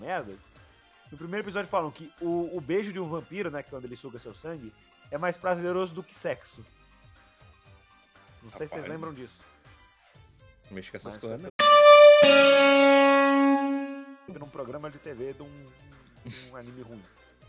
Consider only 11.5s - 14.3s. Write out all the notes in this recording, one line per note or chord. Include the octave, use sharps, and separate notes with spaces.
D5
C#4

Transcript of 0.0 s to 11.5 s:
merda, no primeiro episódio falam que o, o beijo de um vampiro, né, que é quando ele suga seu sangue, é mais prazeroso do que sexo. Não sei se vocês lembram disso. Não mexe com essas Mas coisas, não.